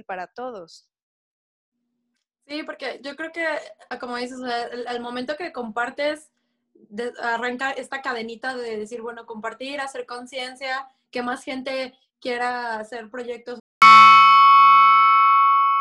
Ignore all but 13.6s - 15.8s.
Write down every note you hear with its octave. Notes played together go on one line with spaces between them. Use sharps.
C#6 E6 C#7